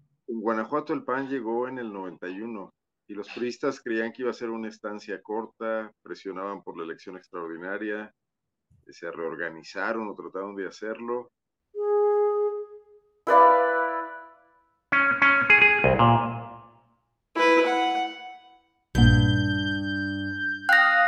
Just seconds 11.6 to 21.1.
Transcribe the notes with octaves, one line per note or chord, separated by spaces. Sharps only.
G#4
E4 B4 D5 F5
C#4
C#4
G#4
G#4
C2
A#2
E4 B4
F#5
A#1 G2 A#2 G6
F5 G5 D#6 F#6 A#6